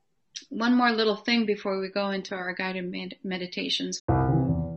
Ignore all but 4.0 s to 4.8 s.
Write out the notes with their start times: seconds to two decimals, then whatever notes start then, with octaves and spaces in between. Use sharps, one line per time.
4.08 C2
4.28 C3 E3
4.47 E2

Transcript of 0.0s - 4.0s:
one more little thing before we go into our guided med- meditations.